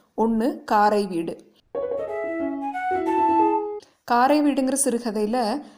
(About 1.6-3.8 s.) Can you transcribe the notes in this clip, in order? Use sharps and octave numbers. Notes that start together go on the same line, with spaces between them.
C#5
B4
C#5
A4 D#5
G#4 E5
E4
C#4
G#5
F#5
F#4
E4
F#4 A5
E4
E4
G#4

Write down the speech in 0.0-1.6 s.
ஒன்று காரை வீடு.